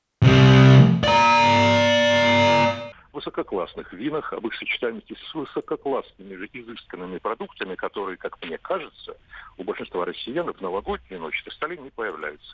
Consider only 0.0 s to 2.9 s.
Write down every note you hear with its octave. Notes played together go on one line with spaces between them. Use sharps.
C3 G3
D5 A#5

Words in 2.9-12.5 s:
высококлассных винах, об их сочетаемости с высококлассными же изысканными продуктами, которые, как мне кажется, у большинства россиян в новогоднюю ночь на столе не появляются.